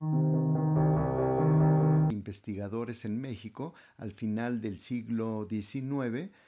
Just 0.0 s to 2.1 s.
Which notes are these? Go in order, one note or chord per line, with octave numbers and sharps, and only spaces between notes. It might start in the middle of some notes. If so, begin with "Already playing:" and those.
Already playing: D#3
C3
D#3
D#3
C2
C2
C2
D#3
C2
D#3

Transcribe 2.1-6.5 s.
investigadores en México al final del siglo XIX